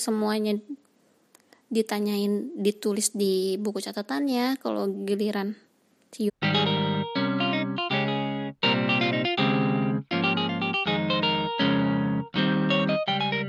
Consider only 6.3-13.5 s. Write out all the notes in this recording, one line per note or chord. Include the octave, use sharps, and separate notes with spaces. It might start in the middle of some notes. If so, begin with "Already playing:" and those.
G#2 D#3 G3 G4
G#4
A#4
C3 G3 C#4
F4
D#4
F4
C#2 C#3 G#3 C#4 G4
G#4
C2 A#2 G3 C4 A#4
G4
F4
D#4
F4
D#2 C#3 G#3 C4 G4
G#2 F3 A#3 C#4 F4
G4
G#4
F4
G4
G4
F2 D#3 G#3 D#4 G#4
C5
A#4
F2 C#3 G#3 C#4
D#2 D#3 G3 C4
C#5
D#5
C#2 C#3 G3 G5
G#5
A#4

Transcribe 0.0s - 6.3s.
semuanya ditanyain ditulis di buku catatannya kalau giliran si